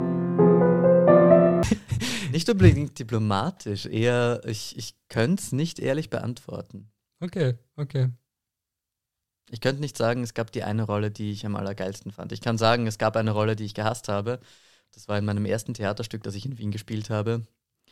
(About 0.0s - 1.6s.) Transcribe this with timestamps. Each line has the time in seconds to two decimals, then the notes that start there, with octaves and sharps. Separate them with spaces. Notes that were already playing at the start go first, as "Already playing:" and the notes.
Already playing: C3 F3 B3 F4
0.38 C3 F3 B3 F4 G#4
0.61 B4
0.84 C5
1.06 C3 F3 B3 F4 D5
1.31 E5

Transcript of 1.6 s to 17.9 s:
nicht unbedingt diplomatisch, eher ich, ich könnte es nicht ehrlich beantworten. Okay, okay. Ich könnte nicht sagen, es gab die eine Rolle, die ich am allergeilsten fand. Ich kann sagen, es gab eine Rolle, die ich gehasst habe. Das war in meinem ersten Theaterstück, das ich in Wien gespielt habe.